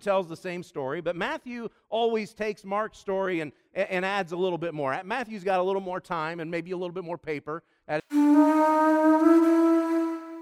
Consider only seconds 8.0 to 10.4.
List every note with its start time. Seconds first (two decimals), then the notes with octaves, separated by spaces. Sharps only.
8.12 D4
8.34 D#4
9.20 E4
9.42 E4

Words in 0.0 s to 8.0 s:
tells the same story, but Matthew always takes Mark's story and, and adds a little bit more. Matthew's got a little more time and maybe a little bit more paper at